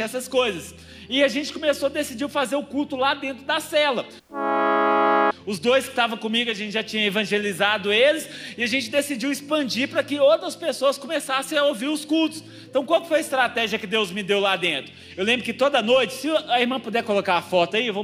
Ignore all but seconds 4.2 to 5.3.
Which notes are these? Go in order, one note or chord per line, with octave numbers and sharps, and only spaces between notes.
G#3 C#4 E4 G#4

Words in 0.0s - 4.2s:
essas coisas. E a gente começou, decidiu fazer o culto lá dentro da cela.